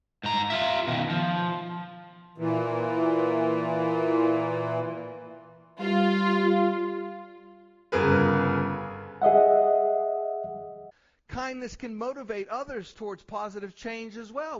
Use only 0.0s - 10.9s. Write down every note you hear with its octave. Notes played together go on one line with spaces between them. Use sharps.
G#2 A#5
F4 E5
B2 D#3
F3
A#2 E3
G3 F4
G1 C#3 G#4 A#4 B4
G#4 D#5 E5 F#5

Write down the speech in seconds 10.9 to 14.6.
Kindness can motivate others towards positive change as well.